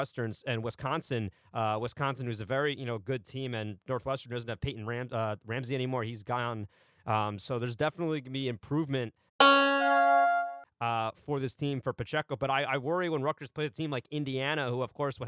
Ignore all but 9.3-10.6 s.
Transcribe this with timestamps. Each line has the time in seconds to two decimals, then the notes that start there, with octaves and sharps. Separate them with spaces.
9.40 C#4
9.82 F5